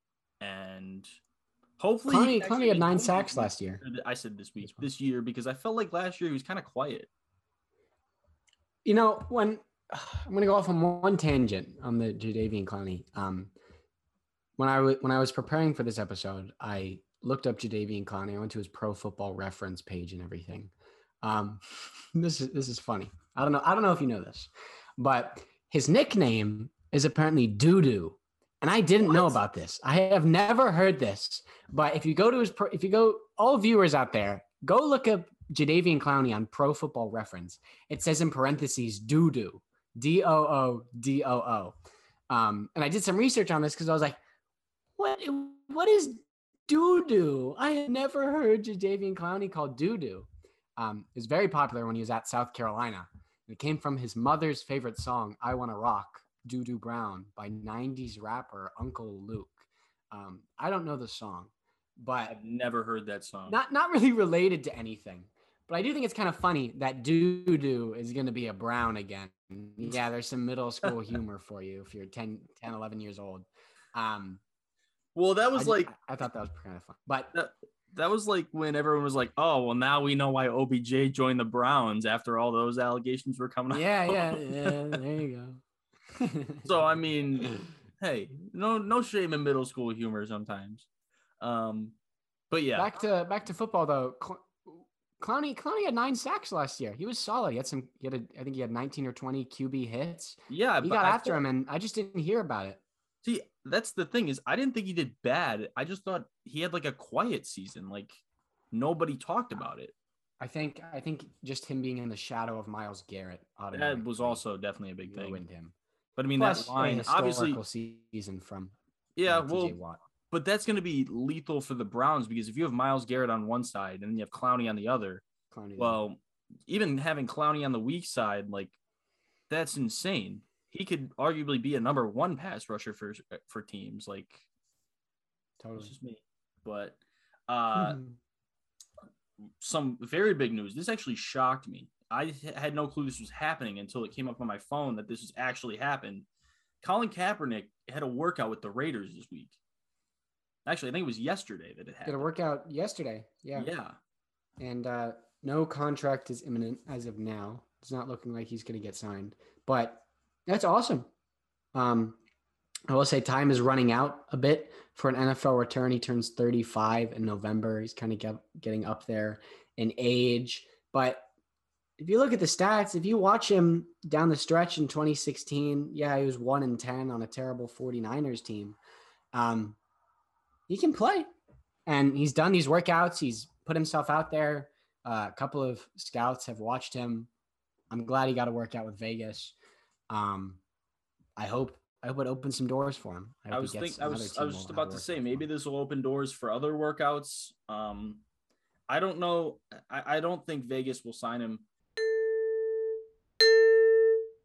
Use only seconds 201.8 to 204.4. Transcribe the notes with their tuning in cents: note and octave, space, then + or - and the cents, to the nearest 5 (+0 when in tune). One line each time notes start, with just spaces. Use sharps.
A4 +15
A4 +30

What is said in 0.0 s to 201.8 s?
and hopefully, he Clowney, can Clowney had nine sacks last year. I said this week, this year, because I felt like last year he was kind of quiet. You know, when I'm going to go off on one tangent on the Jadeveon Clowney. Um, when I w- when I was preparing for this episode, I looked up Jadeveon Clowney. I went to his Pro Football Reference page and everything. Um, this is this is funny. I don't know. I don't know if you know this, but his nickname is apparently Doo Doo, and I didn't know about this. I have never heard this. But if you go to his, pro- if you go, all viewers out there, go look up Jadeveon Clowney on Pro Football Reference. It says in parentheses Doo Doo, D O O D O O. Um, and I did some research on this because I was like, what what is doo doo? I had never heard Jadeveon Clowney called doo doo. Um, it was very popular when he was at South Carolina. It came from his mother's favorite song, I Wanna Rock, Doo Doo Brown by 90s rapper Uncle Luke. Um, I don't know the song, but I've never heard that song. not not really related to anything. But I do think it's kind of funny that doo doo is going to be a brown again. Yeah, there's some middle school humor for you if you're 10, 10 11 years old. Um, well, that was ju- like I, I thought that was kind of fun. But that was like when everyone was like, "Oh, well, now we know why OBJ joined the Browns after all those allegations were coming out." yeah, yeah, yeah, there you go. So I mean, hey, no, no shame in middle school humor sometimes. Um, but yeah, back to back to football though. Cl- Clowney Clowney had nine sacks last year. He was solid. He had some. He had a, I think he had 19 or 20 QB hits. yeah, He but got I after thought- him, and I just didn't hear about it. See, that's the thing is, I didn't think he did bad. I just thought he had like a quiet season. Like nobody talked about it. I think I think just him being in the shadow of Myles Garrett That was also definitely a big thing. ruined him. But I mean, Plus, that line, obviously, season from yeah. uh, Well, Watt. but that's going to be lethal for the Browns because if you have Myles Garrett on one side and then you have Clowney on the other, Clowney. well, even having Clowney on the weak side, like that's insane. He could arguably be a number one pass rusher for for teams. Like totally. just me. But uh, Mhm. some very big news. This actually shocked me. I had no clue this was happening until it came up on my phone that this has actually happened. Colin Kaepernick had a workout with the Raiders this week. Actually, I think it was yesterday that it Did a workout yesterday. Yeah. Yeah. And uh, no contract is imminent as of now. It's not looking like he's going to get signed, but that's awesome. Um, I will say time is running out a bit for an NFL return. He turns 35 in November. He's kind of get, getting up there in age. But if you look at the stats, if you watch him down the stretch in 2016, yeah, he was 1 in 10 on a terrible 49ers team. Um, he can play. And he's done these workouts. He's put himself out there. Uh, a couple of scouts have watched him. I'm glad he got a workout with Vegas. Um, I hope I hope it opens some doors for him. I hope he was gets think I was I was just about to say maybe this will open doors for other workouts. Um, I don't know. I, I don't think Vegas will sign him